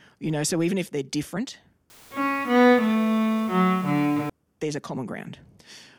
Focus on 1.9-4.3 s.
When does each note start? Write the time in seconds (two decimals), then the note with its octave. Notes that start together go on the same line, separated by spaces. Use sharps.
2.13 C#4
2.47 B3
2.81 A3
3.50 F#3
3.85 D3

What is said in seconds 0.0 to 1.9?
You know, so even if they're different,